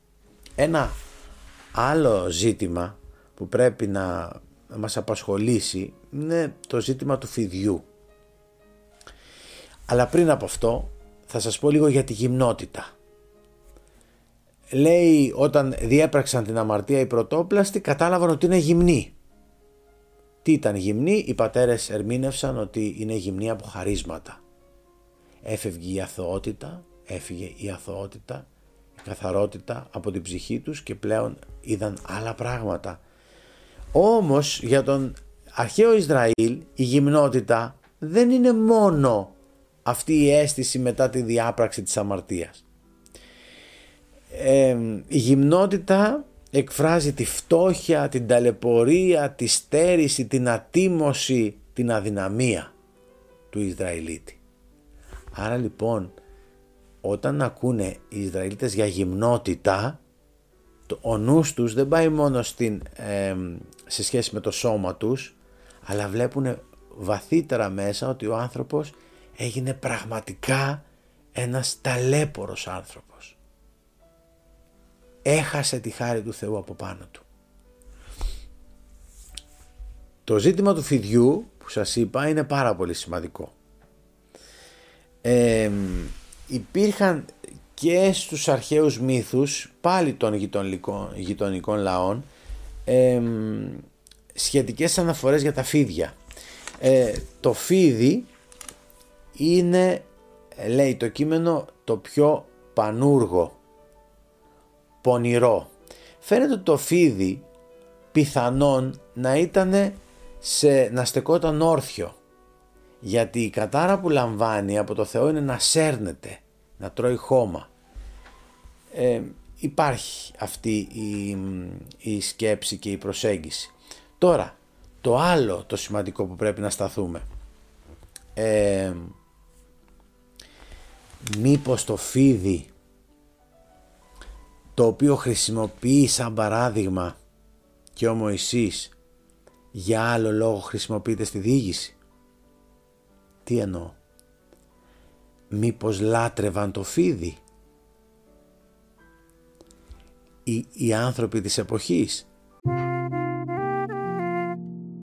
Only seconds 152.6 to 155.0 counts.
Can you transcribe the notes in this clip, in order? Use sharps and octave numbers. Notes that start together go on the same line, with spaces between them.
C3 F4
D#4 F4
F4
A#3 G4
A4
G4
F3
F4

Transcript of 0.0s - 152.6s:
Ένα άλλο ζήτημα που πρέπει να μας απασχολήσει είναι το ζήτημα του φιδιού. Αλλά πριν από αυτό θα σας πω λίγο για τη γυμνότητα. Λέει όταν διέπραξαν την αμαρτία οι πρωτόπλαστοι κατάλαβαν ότι είναι γυμνοί. Τι ήταν γυμνοί, οι πατέρες ερμήνευσαν ότι είναι γυμνοί από χαρίσματα. Έφευγε η αθωότητα, έφυγε η αθωότητα καθαρότητα από την ψυχή τους και πλέον είδαν άλλα πράγματα. Όμως για τον αρχαίο Ισραήλ η γυμνότητα δεν είναι μόνο αυτή η αίσθηση μετά τη διάπραξη της αμαρτίας. Η γυμνότητα εκφράζει τη φτώχεια, την ταλαιπωρία, τη στέρηση, την ατίμωση, την αδυναμία του Ισραηλίτη. Άρα λοιπόν όταν ακούνε οι Ισραηλίτες για γυμνότητα ο νους τους δεν πάει μόνο στην, σε σχέση με το σώμα τους αλλά βλέπουν βαθύτερα μέσα ότι ο άνθρωπος έγινε πραγματικά ένας ταλέπορος άνθρωπος. Έχασε τη χάρη του Θεού από πάνω του. Το ζήτημα του φιδιού που σας είπα είναι πάρα πολύ σημαντικό. Ε, υπήρχαν και στους αρχαίους μύθους πάλι των γειτονικών, γειτονικών λαών ε, σχετικές αναφορές για τα φίδια. Ε, το φίδι είναι λέει το κείμενο το πιο πανούργο, πονηρό. Φαίνεται ότι το φίδι πιθανόν να ήταν σε, να στεκόταν όρθιο γιατί η κατάρα που λαμβάνει από το Θεό είναι να σέρνεται, να τρώει χώμα. Ε, υπάρχει αυτή η, η σκέψη και η προσέγγιση. Τώρα, το άλλο το σημαντικό που πρέπει να σταθούμε. Ε, μήπως το φίδι το οποίο χρησιμοποιεί σαν παράδειγμα και ο Μωυσής για άλλο λόγο χρησιμοποιείται στη διήγηση. Τι εννοώ; Μήπως λάτρευαν το φίδι; Οι, οι άνθρωποι της εποχής.